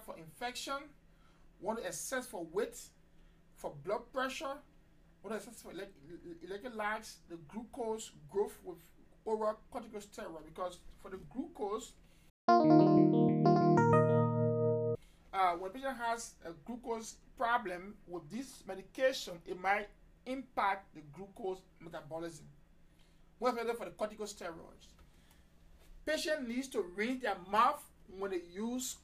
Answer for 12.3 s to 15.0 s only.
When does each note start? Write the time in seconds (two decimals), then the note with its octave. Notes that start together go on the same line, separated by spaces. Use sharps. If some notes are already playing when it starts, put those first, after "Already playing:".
12.48 A#3 F4
12.60 D#3 D#4
12.70 F4
12.79 G3 D#4
12.87 F4
12.97 D#3
13.13 A#3
13.29 D#3
13.45 G3 F4
13.56 F4
13.61 D#3
13.77 A#2 A#4
13.93 A#2 D#5
14.09 A#3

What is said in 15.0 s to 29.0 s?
uh, when a patient has a glucose problem with this medication, it might impact the glucose metabolism. What's better for the corticosteroids? Patient needs to rinse their mouth when they use